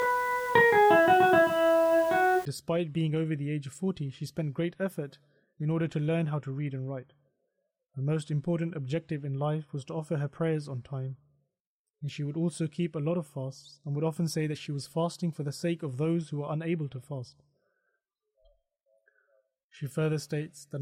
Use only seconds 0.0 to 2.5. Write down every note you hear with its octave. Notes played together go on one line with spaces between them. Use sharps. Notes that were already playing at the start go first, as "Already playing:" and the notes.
Already playing: B4
A#4
G#4
E4
F#4
F#4
E4
E4
F#4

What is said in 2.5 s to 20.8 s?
despite being over the age of 40, she spent great effort in order to learn how to read and write. Her most important objective in life was to offer her prayers on time. And she would also keep a lot of fasts and would often say that she was fasting for the sake of those who were unable to fast. She further states that